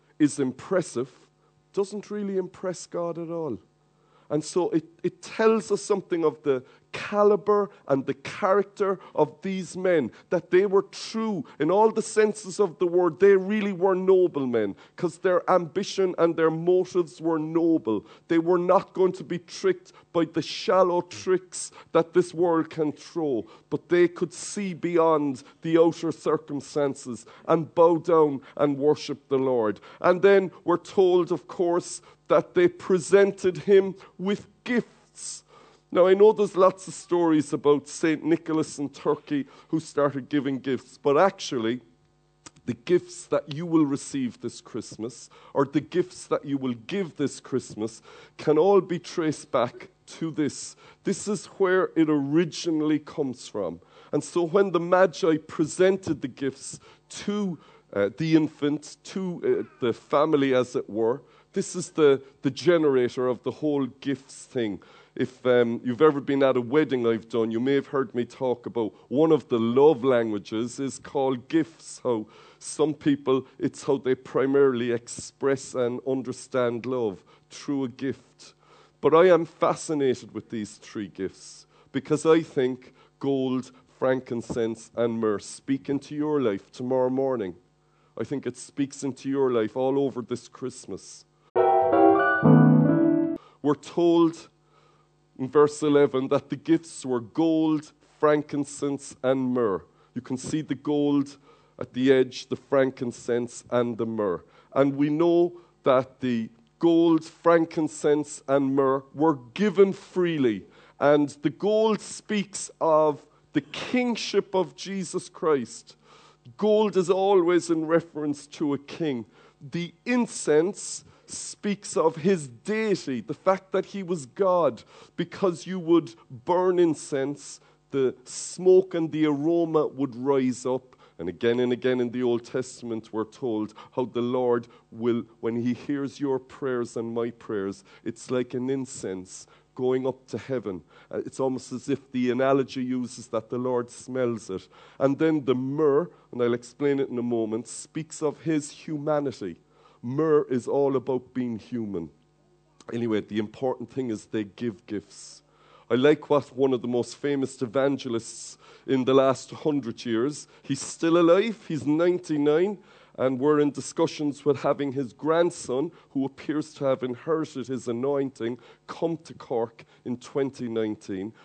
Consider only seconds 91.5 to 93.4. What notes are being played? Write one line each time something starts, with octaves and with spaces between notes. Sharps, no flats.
F#4 A#4 B4 E5 G5
E4 G4 C#5 F5 G5
D6 F#6
D#3 E3 A3 B3 C#4
D4 E4